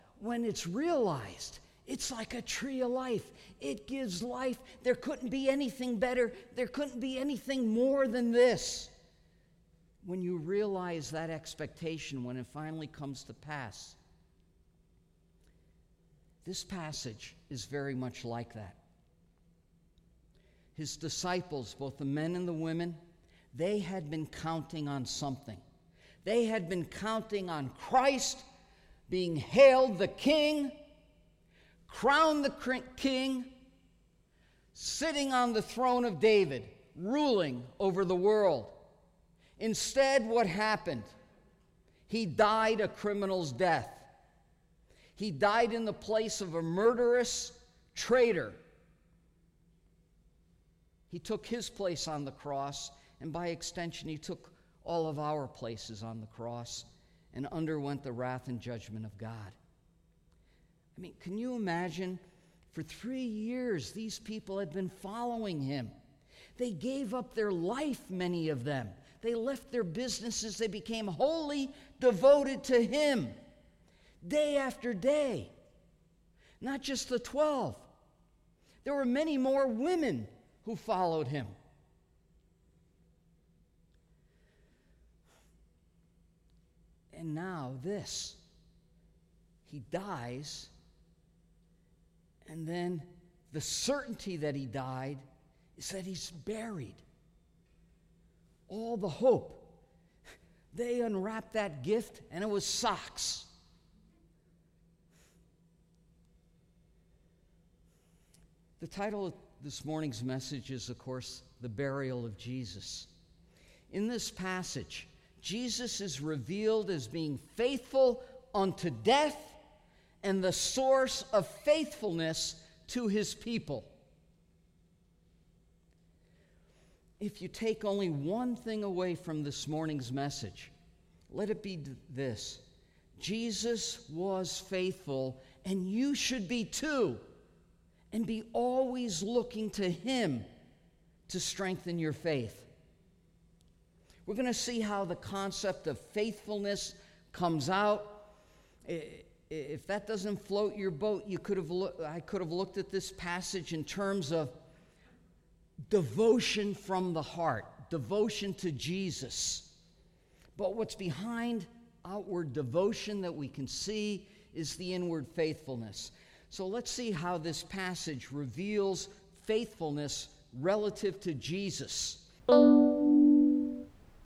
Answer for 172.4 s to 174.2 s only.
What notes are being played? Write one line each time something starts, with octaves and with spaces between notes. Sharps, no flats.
B3 D4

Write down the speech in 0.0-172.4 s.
when it's realized, it's like a tree of life. It gives life. There couldn't be anything better. There couldn't be anything more than this when you realize that expectation when it finally comes to pass. This passage is very much like that. His disciples, both the men and the women, they had been counting on something. They had been counting on Christ being hailed the king, crowned the king, sitting on the throne of David, ruling over the world. Instead, what happened? He died a criminal's death. He died in the place of a murderous traitor. He took his place on the cross, and by extension, he took all of our places on the cross and underwent the wrath and judgment of God. I mean, can you imagine? For three years, these people had been following him. They gave up their life, many of them. They left their businesses. They became wholly devoted to him day after day. Not just the 12, there were many more women who followed him. And now, this. He dies, and then the certainty that he died is that he's buried. All the hope. They unwrapped that gift, and it was socks. The title of this morning's message is, of course, the burial of Jesus. In this passage, Jesus is revealed as being faithful unto death and the source of faithfulness to his people. If you take only one thing away from this morning's message, let it be this Jesus was faithful, and you should be too, and be always looking to Him to strengthen your faith. We're going to see how the concept of faithfulness comes out. If that doesn't float your boat, you could have I could have looked at this passage in terms of devotion from the heart, devotion to Jesus. But what's behind outward devotion that we can see is the inward faithfulness. So let's see how this passage reveals faithfulness relative to Jesus.